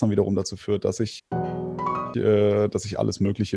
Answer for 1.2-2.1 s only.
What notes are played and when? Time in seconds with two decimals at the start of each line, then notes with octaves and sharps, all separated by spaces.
1.32 E1 E2 B2 F#3 F#5
1.79 B5
1.86 C#6
1.95 D#6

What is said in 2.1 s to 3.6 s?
äh, dass ich alles Mögliche